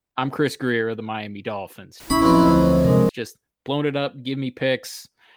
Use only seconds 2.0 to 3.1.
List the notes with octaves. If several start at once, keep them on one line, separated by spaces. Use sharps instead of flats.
A1 C#4 E4 B5 C#6
F2 F#3 B4 C6
D2 C5 D#5
C3 G#3 D4 A#4